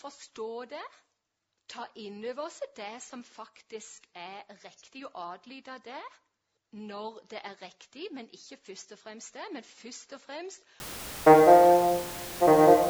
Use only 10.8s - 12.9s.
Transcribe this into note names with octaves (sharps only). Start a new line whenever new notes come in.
D#3
F3
F3
D#3
D#3
F3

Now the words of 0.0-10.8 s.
forstå det, ta inn over oss det som faktisk er riktig, og adlyde det når det er riktig, men ikke først og fremst det, men først og fremst